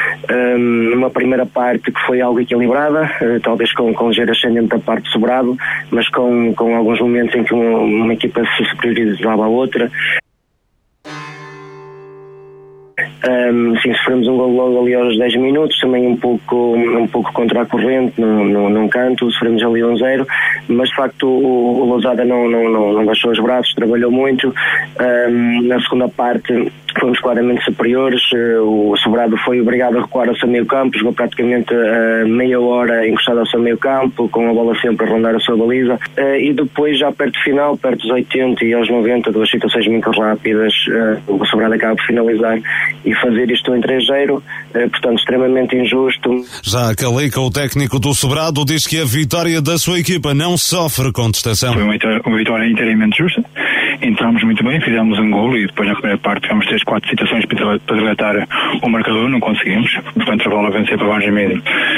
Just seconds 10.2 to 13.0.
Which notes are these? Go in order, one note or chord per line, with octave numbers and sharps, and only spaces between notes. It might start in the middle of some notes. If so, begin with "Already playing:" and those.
D3 D#3 G3